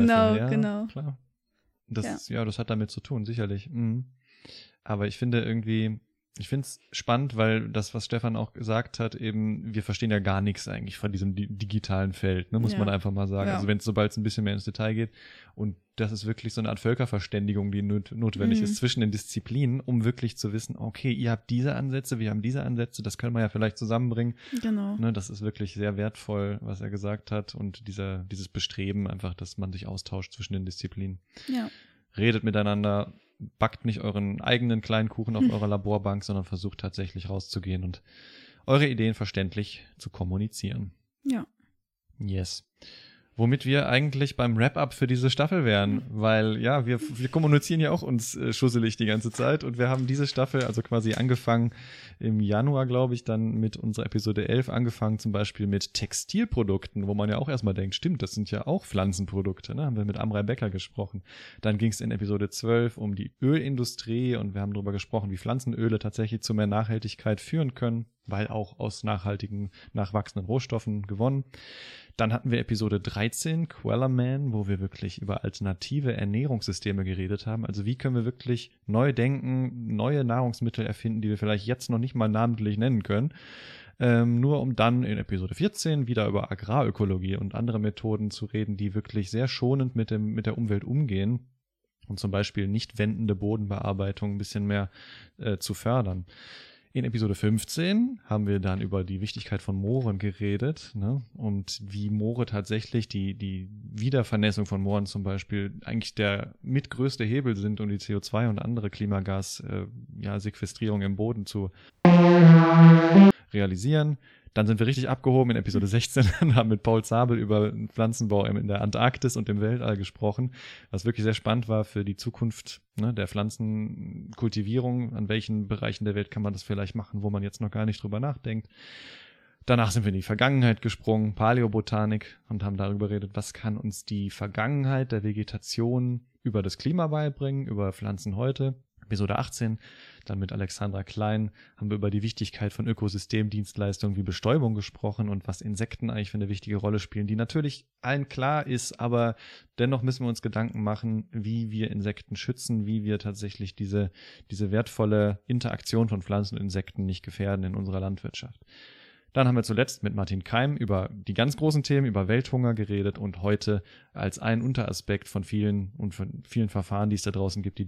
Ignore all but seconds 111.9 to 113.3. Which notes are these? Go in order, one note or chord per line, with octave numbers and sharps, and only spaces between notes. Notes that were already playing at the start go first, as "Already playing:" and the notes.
F3
E3
G3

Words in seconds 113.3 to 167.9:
realisieren. Dann sind wir richtig abgehoben in Episode 16 und haben mit Paul Zabel über Pflanzenbau in der Antarktis und im Weltall gesprochen, was wirklich sehr spannend war für die Zukunft ne, der Pflanzenkultivierung. An welchen Bereichen der Welt kann man das vielleicht machen, wo man jetzt noch gar nicht drüber nachdenkt. Danach sind wir in die Vergangenheit gesprungen, Paläobotanik und haben darüber geredet, was kann uns die Vergangenheit der Vegetation über das Klima beibringen, über Pflanzen heute. Episode 18, dann mit Alexandra Klein, haben wir über die Wichtigkeit von Ökosystemdienstleistungen wie Bestäubung gesprochen und was Insekten eigentlich für eine wichtige Rolle spielen, die natürlich allen klar ist, aber dennoch müssen wir uns Gedanken machen, wie wir Insekten schützen, wie wir tatsächlich diese, diese wertvolle Interaktion von Pflanzen und Insekten nicht gefährden in unserer Landwirtschaft. Dann haben wir zuletzt mit Martin Keim über die ganz großen Themen, über Welthunger geredet und heute als ein Unteraspekt von vielen und von vielen Verfahren, die es da draußen gibt, die